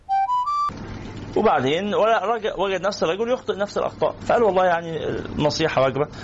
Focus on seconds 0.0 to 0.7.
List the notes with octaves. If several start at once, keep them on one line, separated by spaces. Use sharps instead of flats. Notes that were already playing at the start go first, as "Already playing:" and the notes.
G5
B5
D6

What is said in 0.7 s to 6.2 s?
وبعدين وجد نفس الرجل يخطئ نفس الأخطاء. فقال والله يعني النصيحه واجبة.